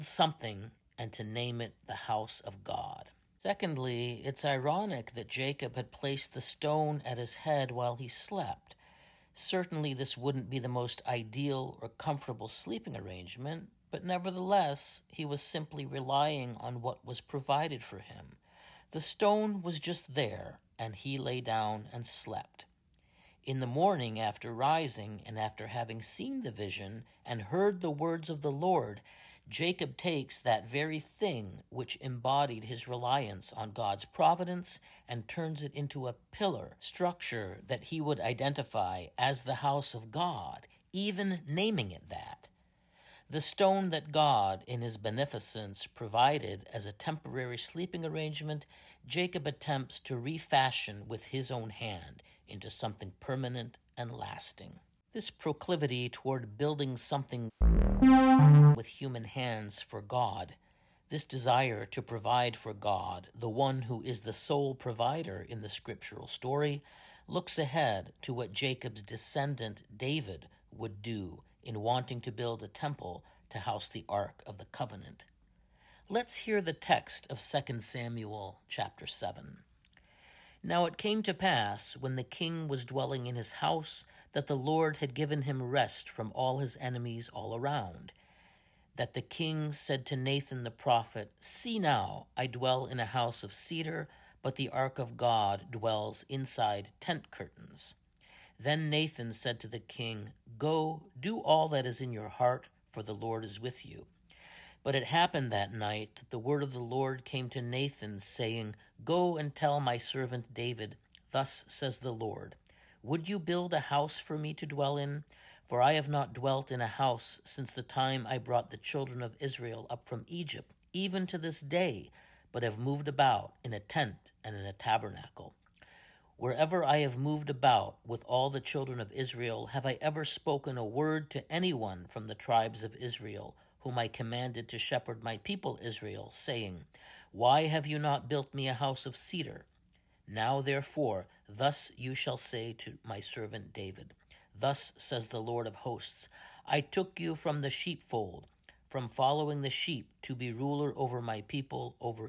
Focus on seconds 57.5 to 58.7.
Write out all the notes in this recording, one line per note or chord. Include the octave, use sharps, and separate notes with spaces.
A1
D#1
C4
D3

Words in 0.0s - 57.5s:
something, and to name it the house of God. Secondly, it's ironic that Jacob had placed the stone at his head while he slept. Certainly, this wouldn't be the most ideal or comfortable sleeping arrangement, but nevertheless, he was simply relying on what was provided for him. The stone was just there, and he lay down and slept. In the morning, after rising, and after having seen the vision and heard the words of the Lord, Jacob takes that very thing which embodied his reliance on God's providence and turns it into a pillar structure that he would identify as the house of God, even naming it that. The stone that God, in his beneficence, provided as a temporary sleeping arrangement, Jacob attempts to refashion with his own hand into something permanent and lasting. This proclivity toward building something